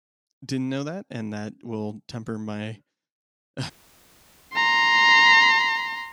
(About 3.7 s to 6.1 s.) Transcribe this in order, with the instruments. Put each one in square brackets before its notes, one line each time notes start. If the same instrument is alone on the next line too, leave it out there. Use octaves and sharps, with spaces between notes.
[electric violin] A#5 C6